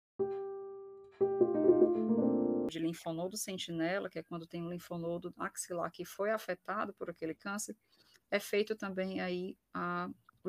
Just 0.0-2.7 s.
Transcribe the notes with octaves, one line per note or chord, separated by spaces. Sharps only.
G4
G4
F4
D#4
G4
F4
F4
A3
A#3
D4
C4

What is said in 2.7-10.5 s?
de linfonodo sentinela, que é quando tem um linfonodo axilar que foi afetado por aquele câncer, é feito também aí a, o